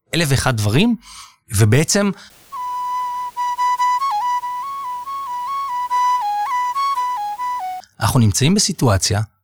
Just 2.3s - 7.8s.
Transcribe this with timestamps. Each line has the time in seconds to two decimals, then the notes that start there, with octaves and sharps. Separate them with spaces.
2.52 C#6
2.56 B5
3.36 B5
3.58 B5
3.79 B5
4.00 C#6
4.11 G#5
4.21 B5
4.42 B5
4.63 C#6
4.84 B5
5.06 C#6
5.27 B5
5.47 C#6
5.69 B5
5.90 B5
6.18 B5
6.22 G#5
6.46 C#6
6.51 B5
6.75 C#6
6.96 B5
7.17 G#5
7.38 B5
7.60 F#5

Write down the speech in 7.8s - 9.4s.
אנחנו נמצאים בסיטואציה